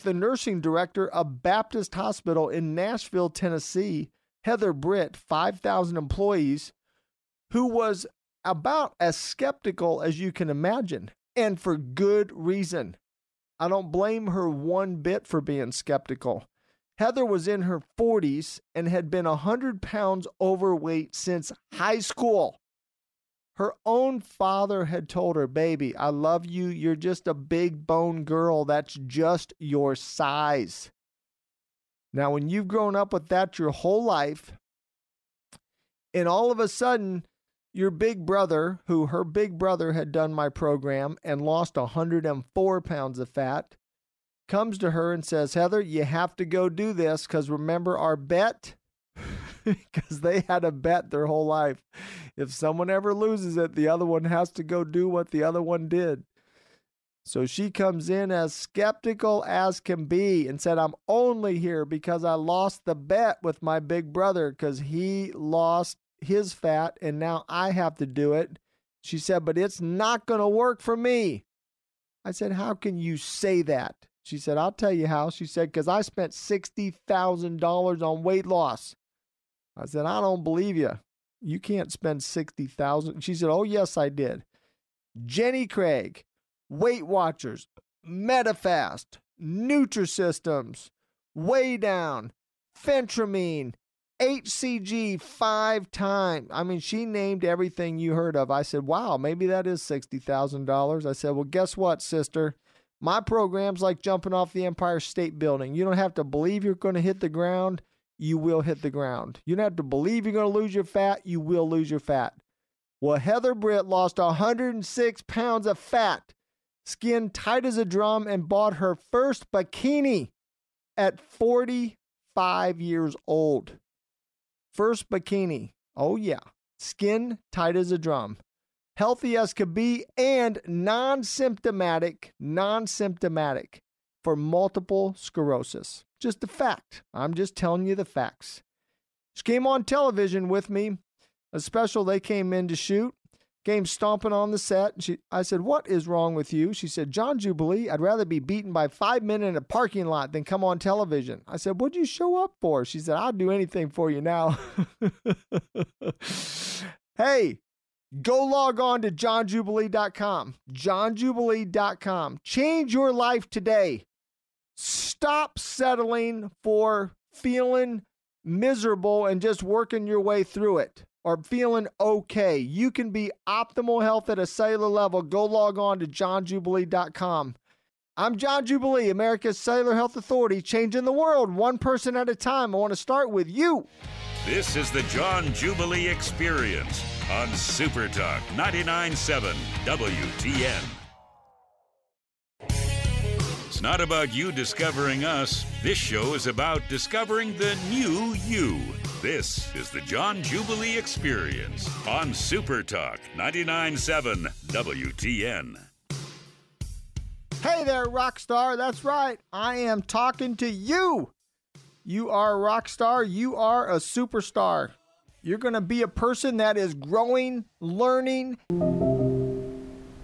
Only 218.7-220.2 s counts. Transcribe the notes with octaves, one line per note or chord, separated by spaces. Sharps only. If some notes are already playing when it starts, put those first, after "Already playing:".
Already playing: F3
C2 D#5
C2 E5
C3 D#5